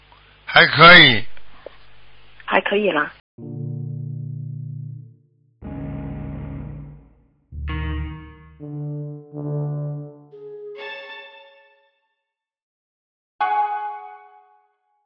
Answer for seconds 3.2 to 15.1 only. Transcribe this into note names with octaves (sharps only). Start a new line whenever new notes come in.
A#2 D3
D#1 A1 D3 G#3 C#4
D1
D#3
D3
D3
G#4
C#5 A5
G#4 F#5 G#5 C#6